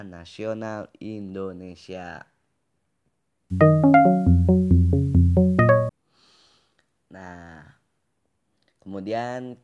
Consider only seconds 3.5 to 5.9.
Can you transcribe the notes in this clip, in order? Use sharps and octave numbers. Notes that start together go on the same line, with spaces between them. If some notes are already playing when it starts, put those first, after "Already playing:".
Already playing: F#2
D#3 D#5
C#4
F5
F#3
F2
F#3
F2
C#3
F2
F#3
A#2 D#5
C#5